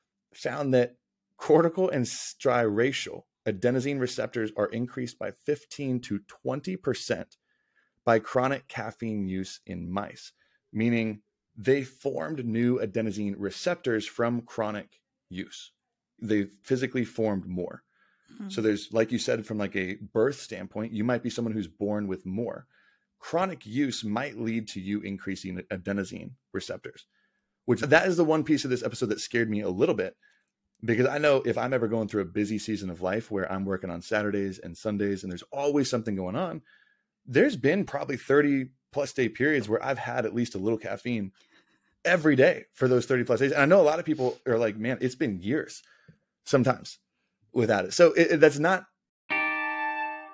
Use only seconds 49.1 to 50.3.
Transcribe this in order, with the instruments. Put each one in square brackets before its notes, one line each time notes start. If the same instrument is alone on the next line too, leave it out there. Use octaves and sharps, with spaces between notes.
[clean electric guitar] D#4 G4 [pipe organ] A5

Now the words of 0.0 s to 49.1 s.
found that cortical and striatal adenosine receptors are increased by 15 to 20% by chronic caffeine use in mice, meaning they formed new adenosine receptors from chronic use. They physically formed more. Mm-hmm. So there's, like you said, from like a birth standpoint, you might be someone who's born with more. chronic use might lead to you increasing adenosine receptors, which that is the one piece of this episode that scared me a little bit because I know if I'm ever going through a busy season of life where I'm working on Saturdays and Sundays and there's always something going on, there's been probably 30 plus day periods where I've had at least a little caffeine every day for those 30 plus days. And I know a lot of people are like, man, it's been years sometimes without it. So it, that's not